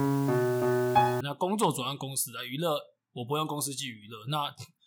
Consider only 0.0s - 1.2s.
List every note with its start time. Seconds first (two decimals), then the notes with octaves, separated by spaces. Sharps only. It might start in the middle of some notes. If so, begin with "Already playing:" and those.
Already playing: C#3
0.28 B2
0.61 B2
0.95 B2 G#5